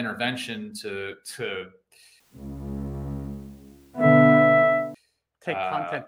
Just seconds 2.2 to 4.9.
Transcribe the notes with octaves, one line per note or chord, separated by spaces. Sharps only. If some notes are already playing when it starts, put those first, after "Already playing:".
C#2
B2 D3 B3 E5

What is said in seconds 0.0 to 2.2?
intervention to, to,